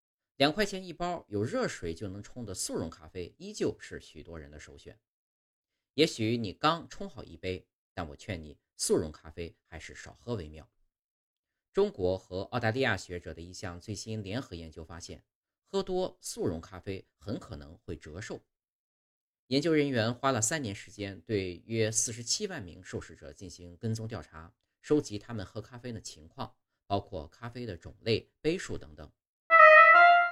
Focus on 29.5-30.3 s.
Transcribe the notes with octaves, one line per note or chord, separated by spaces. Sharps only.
E5
D#5
E5
F5